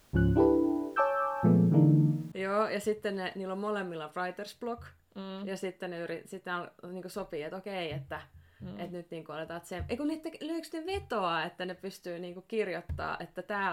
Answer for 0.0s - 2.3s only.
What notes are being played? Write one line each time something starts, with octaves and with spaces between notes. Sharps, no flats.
C#2 G#2 F3 C#4 F#6
D4 E4 G4 A4 B4
C#5 G#5 A5 D6 E6 G6
A#2 F3 G#3 A3 B3
D3 E3 G#3 A#3 D4 D#4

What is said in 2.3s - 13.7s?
Joo, ja sitten ne, niillä on molemmilla writer's block. Mm. Ja sitten ne yrit, sitten niin kuin sopii, että okei, että mm. että nyt niin kuin aletaan sen... Ei kun ne te- löykö ne vetoa, että ne pystyy niin kuin kirjoittaa, että tämä